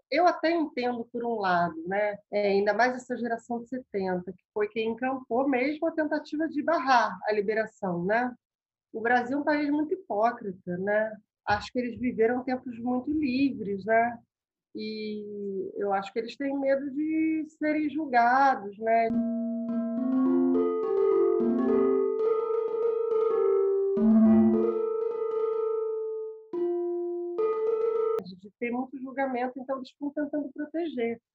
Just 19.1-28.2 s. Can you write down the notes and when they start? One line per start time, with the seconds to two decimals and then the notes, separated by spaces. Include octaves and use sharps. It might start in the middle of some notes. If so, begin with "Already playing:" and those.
Already playing: A#3
19.69 A#3
19.97 C4
20.12 C4
20.26 F4
20.54 A4
20.83 G4
20.97 A4
21.11 F4
21.40 A#3
21.50 C4
21.59 G4
21.68 A4
22.19 A4
22.26 A#4
22.40 A4
22.54 A#4
22.68 A4
22.82 A#4
23.11 A4
23.21 A#4
23.30 G4
23.97 A3
24.11 A#3
24.25 F4
24.53 A4
24.63 A#4
24.72 A4
25.01 A#4
25.11 A4
25.31 A4
25.40 A#4
25.53 A4
26.53 F4
27.38 A4
27.53 A4
27.67 A#4
27.81 A#4
27.95 A4